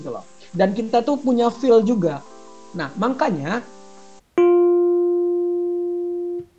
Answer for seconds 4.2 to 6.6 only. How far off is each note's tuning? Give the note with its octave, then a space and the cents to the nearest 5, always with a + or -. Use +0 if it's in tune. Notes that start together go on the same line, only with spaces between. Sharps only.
F4 +5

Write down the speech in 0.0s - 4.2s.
gitu loh. Dan kita tuh punya feel juga. Nah makanya